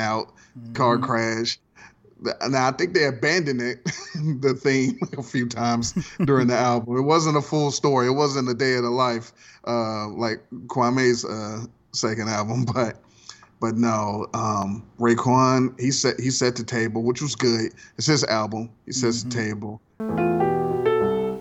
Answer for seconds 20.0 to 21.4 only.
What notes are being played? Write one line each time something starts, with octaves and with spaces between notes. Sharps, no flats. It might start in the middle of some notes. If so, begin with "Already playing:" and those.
Already playing: A3
E2
F4
B2 G4
B2
A4
C2